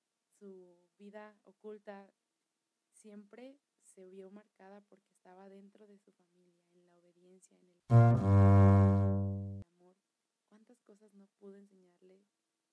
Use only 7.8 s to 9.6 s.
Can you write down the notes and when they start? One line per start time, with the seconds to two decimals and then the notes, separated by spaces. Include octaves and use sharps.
7.91 A#2
8.19 G2